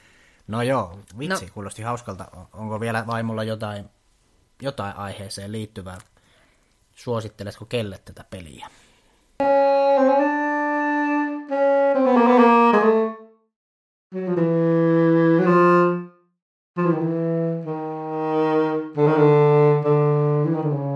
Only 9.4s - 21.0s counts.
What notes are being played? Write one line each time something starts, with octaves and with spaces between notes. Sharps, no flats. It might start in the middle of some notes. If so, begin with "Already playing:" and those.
Already playing: C#4
C4
C#4
D4
C#4
C4
B3
A#3
B3
A#3
G#3
A3
F#3
F3
E3
F#3
F3
F3
E3
D#3
E3
D#3
D3
D#3
D3
D3
E3
D#3
D3
C#3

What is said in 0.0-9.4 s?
No joo, vitsi, no. kuulosti hauskalta. On- Onko vielä vaimolla jotain, jotain aiheeseen liittyvää? Suositteletko kelle tätä peliä?